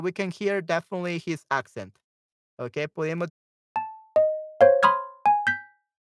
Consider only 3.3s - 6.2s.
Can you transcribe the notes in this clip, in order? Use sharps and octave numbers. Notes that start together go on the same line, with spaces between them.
A5
D#5
C5 C#5 F5
B5 C6 D#6 F6 G#6
G#5
G6 B6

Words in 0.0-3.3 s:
we can hear definitely his accent. Ok, podemos